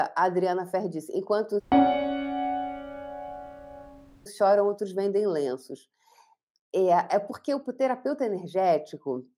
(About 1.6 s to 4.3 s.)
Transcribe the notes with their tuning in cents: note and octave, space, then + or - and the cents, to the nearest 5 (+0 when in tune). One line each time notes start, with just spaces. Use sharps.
C#4 +0 D5 -10 F#5 +0